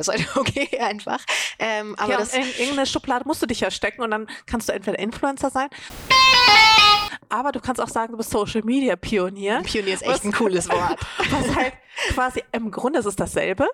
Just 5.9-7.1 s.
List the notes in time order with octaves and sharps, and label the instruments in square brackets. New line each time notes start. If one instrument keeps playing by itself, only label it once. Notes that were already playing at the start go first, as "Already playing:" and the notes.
[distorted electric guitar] C5
B4
G#4
A4
G#4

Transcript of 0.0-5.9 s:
Ist halt okay einfach. Ähm, aber ja, das, in irgendeine Schublade musst du dich ja stecken und dann kannst du entweder Influencer sein,